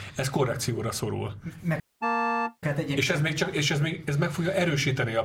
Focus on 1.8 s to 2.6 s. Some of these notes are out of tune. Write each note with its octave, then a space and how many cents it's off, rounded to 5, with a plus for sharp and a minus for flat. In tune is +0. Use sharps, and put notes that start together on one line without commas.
A#3 +0 A5 +0